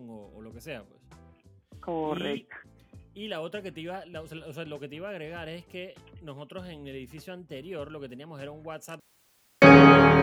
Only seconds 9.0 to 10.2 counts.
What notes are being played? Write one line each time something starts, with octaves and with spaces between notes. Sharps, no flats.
D#1 C#4 G#4 G#5 C#7